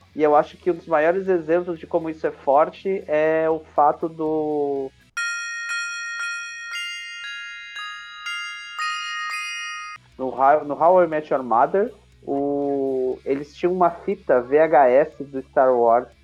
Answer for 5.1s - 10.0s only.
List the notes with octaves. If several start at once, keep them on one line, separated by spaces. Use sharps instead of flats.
F6 A#6 D#7
F6 A#6 D#7
F6 A#6 D#7
F6 C7 F7
G#6 F7
D#6 G#6 F7
F6 C7 F7
D#6 A#6 D#7
D#6 C7 D#7